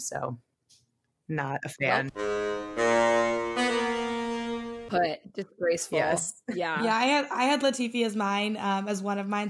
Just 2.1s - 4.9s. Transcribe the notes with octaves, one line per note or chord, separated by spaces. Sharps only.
G#2
A#2
B3
A#3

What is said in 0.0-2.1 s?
So not a fan.